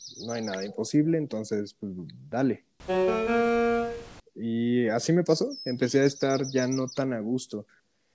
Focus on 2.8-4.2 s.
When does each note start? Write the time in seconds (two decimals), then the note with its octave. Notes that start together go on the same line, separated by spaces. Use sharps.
2.89 F#3
3.08 A3
3.27 A#3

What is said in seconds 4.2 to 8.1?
Y así me pasó, empecé a estar ya no tan a gusto